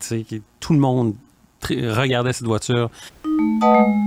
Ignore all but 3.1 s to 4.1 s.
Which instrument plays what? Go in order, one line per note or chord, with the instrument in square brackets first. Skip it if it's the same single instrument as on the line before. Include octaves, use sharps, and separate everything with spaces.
[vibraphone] D#4
A3
A3 B4 D#5 F#5 A5 D#6
G#3